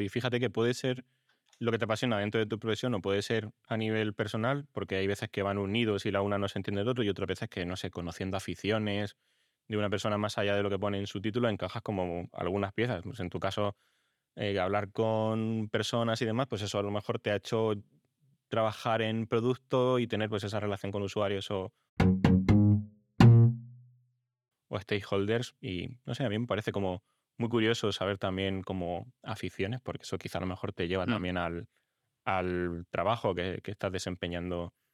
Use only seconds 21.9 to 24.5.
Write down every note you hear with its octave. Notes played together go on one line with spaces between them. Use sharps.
F#2
F#2
G#2
A#2